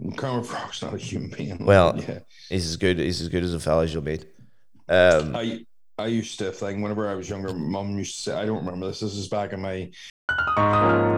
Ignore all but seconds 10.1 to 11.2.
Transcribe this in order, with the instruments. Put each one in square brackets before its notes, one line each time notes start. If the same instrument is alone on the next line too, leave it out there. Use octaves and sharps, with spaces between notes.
[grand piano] F#6
F6
D#6
G#2 C#6
D#6
F3 A#3 C#4
F6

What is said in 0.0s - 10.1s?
Kermit Frog's not a human being. Well, yeah. he's as good. He's as good as a fella as you'll meet. Um, I I used to think whenever I was younger, mum used to say, I don't remember this. This is back in my